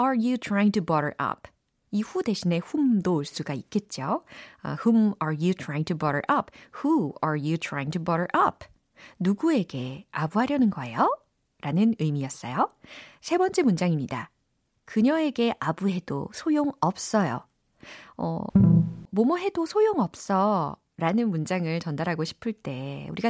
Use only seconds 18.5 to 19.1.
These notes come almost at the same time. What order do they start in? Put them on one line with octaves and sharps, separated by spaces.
G3 A#2 E3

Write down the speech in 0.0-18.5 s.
are you trying to butter up? 이 who 대신에 whom도 올 수가 있겠죠. 어, whom are you trying to butter up? Who are you trying to butter up? 누구에게 아부하려는 거예요? 라는 의미였어요. 세 번째 문장입니다. 그녀에게 아부해도 소용 없어요. 어,